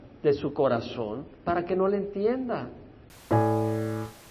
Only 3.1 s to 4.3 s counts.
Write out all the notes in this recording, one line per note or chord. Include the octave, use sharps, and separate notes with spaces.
A2 D5 G#5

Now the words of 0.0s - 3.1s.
de su corazón para que no le entienda.